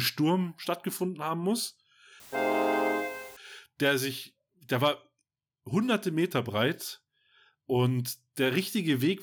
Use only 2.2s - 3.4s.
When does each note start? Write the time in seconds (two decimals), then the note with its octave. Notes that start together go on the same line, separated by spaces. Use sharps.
2.34 C3 A3 D#4 G#4 C5 F5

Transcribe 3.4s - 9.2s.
der sich, der war hunderte Meter breit und der richtige Weg